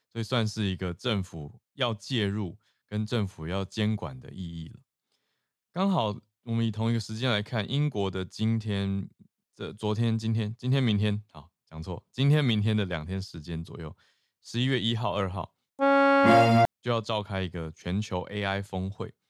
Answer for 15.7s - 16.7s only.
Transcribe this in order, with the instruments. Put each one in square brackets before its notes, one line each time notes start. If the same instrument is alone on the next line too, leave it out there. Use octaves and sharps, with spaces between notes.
[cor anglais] C#4
[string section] A#2 F5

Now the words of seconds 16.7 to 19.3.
就要召开一个全球 AI 峰会。